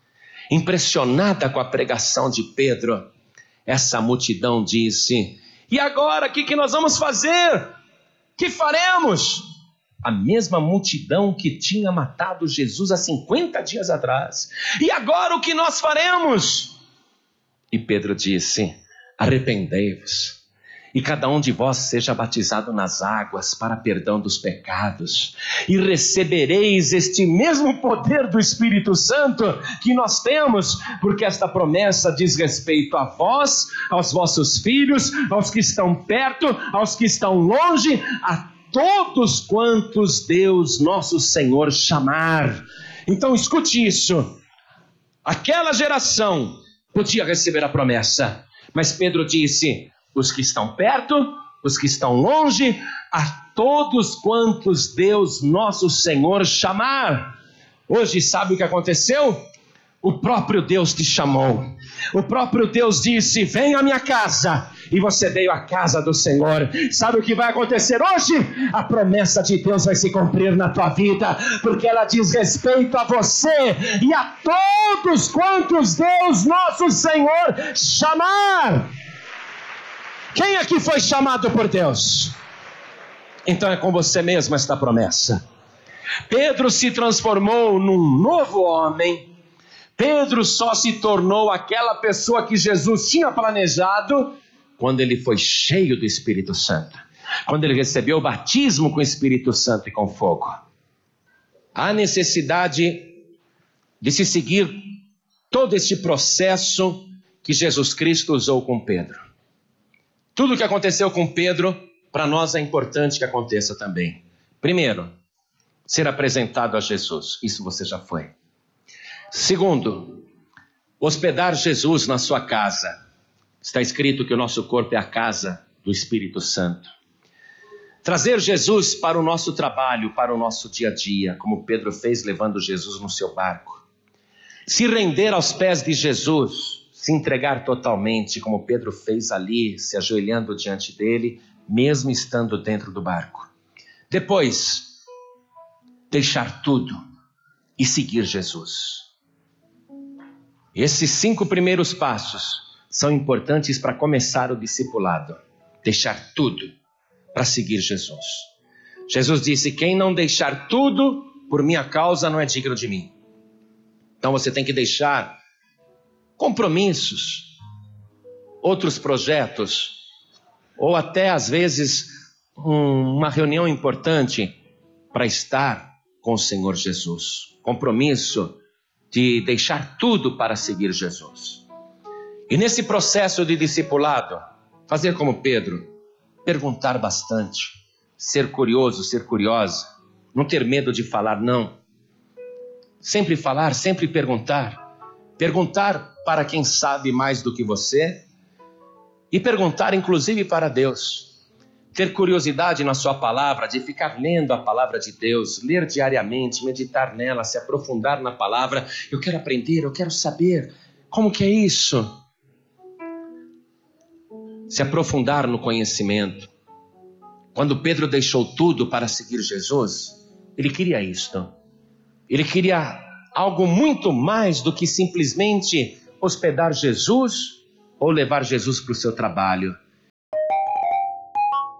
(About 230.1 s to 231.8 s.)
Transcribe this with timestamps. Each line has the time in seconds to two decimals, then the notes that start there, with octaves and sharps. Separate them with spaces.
230.33 D#5
230.50 G5
230.67 G#5
230.76 G5
230.83 F5
230.91 G5
231.35 G#5
231.52 C#6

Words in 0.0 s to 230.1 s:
Impressionada com a pregação de Pedro, essa multidão disse: E agora, o que, que nós vamos fazer? Que faremos? A mesma multidão que tinha matado Jesus há 50 dias atrás. E agora o que nós faremos? E Pedro disse: Arrependei-vos e cada um de vós seja batizado nas águas para perdão dos pecados, e recebereis este mesmo poder do Espírito Santo que nós temos, porque esta promessa diz respeito a vós, aos vossos filhos, aos que estão perto, aos que estão longe, a todos quantos Deus nosso Senhor chamar. Então escute isso. Aquela geração podia receber a promessa, mas Pedro disse: os que estão perto, os que estão longe, a todos quantos Deus nosso Senhor chamar. Hoje, sabe o que aconteceu? O próprio Deus te chamou. O próprio Deus disse: Vem à minha casa. E você veio à casa do Senhor. Sabe o que vai acontecer hoje? A promessa de Deus vai se cumprir na tua vida, porque ela diz respeito a você e a todos quantos Deus, nosso Senhor, chamar. Quem aqui foi chamado por Deus? Então é com você mesmo esta promessa. Pedro se transformou num novo homem. Pedro só se tornou aquela pessoa que Jesus tinha planejado quando ele foi cheio do Espírito Santo. Quando ele recebeu o batismo com o Espírito Santo e com fogo. Há necessidade de se seguir todo este processo que Jesus Cristo usou com Pedro. Tudo o que aconteceu com Pedro, para nós é importante que aconteça também. Primeiro, ser apresentado a Jesus. Isso você já foi. Segundo, hospedar Jesus na sua casa. Está escrito que o nosso corpo é a casa do Espírito Santo. Trazer Jesus para o nosso trabalho, para o nosso dia a dia, como Pedro fez levando Jesus no seu barco. Se render aos pés de Jesus, se entregar totalmente, como Pedro fez ali, se ajoelhando diante dele, mesmo estando dentro do barco. Depois, deixar tudo e seguir Jesus. Esses cinco primeiros passos são importantes para começar o discipulado. Deixar tudo para seguir Jesus. Jesus disse: Quem não deixar tudo por minha causa não é digno de mim. Então você tem que deixar compromissos, outros projetos, ou até às vezes um, uma reunião importante para estar com o Senhor Jesus. Compromisso de deixar tudo para seguir Jesus. E nesse processo de discipulado, fazer como Pedro, perguntar bastante, ser curioso, ser curiosa, não ter medo de falar não. Sempre falar, sempre perguntar. Perguntar para quem sabe mais do que você e perguntar, inclusive, para Deus. Ter curiosidade na Sua palavra, de ficar lendo a palavra de Deus, ler diariamente, meditar nela, se aprofundar na palavra. Eu quero aprender, eu quero saber como que é isso. Se aprofundar no conhecimento. Quando Pedro deixou tudo para seguir Jesus, ele queria isto. Ele queria algo muito mais do que simplesmente hospedar Jesus ou levar Jesus para o seu trabalho.